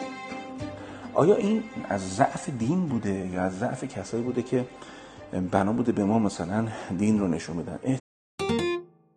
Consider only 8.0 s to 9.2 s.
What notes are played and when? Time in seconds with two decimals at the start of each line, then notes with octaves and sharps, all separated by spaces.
8.39 G4
8.49 A#3
8.59 F4